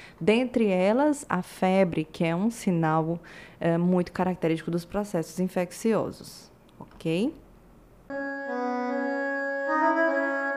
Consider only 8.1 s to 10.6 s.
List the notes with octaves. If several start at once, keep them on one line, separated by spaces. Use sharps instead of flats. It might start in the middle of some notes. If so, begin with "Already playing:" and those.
Already playing: C#4
B3
C#4
D#4
E4
E4
C#4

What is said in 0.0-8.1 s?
dentre elas a febre, que é um sinal é, muito característico dos processos infecciosos. Ok?